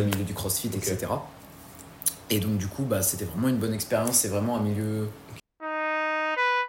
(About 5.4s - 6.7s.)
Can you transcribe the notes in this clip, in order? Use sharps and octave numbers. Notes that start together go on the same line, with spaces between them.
D#4
B4